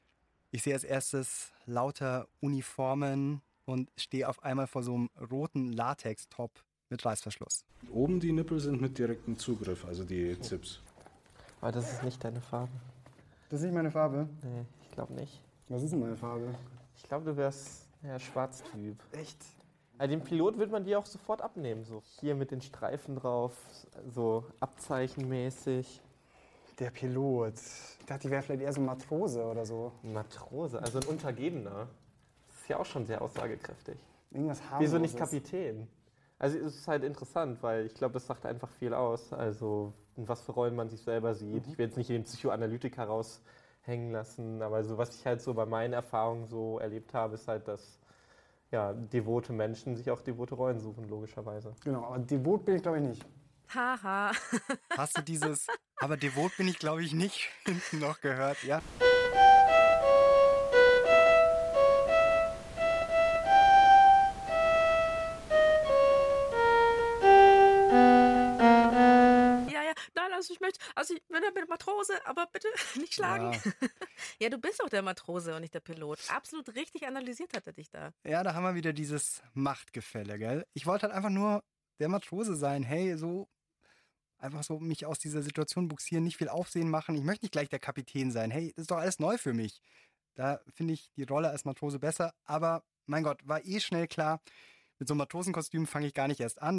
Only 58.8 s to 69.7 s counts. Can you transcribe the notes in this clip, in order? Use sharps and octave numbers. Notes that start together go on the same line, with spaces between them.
B4
G5
E5
C#5
B4
E5
C#5
E5
E5
E5
G5
E5
D#5
C#5
A#4
G4
B3
A#3
B3